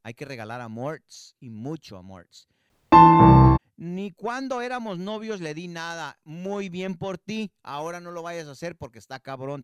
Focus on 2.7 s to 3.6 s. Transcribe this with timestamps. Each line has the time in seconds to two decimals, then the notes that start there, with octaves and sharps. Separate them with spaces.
2.92 E3 A5 C6
3.19 C2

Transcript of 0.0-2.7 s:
Hay que regalar amores y mucho amores.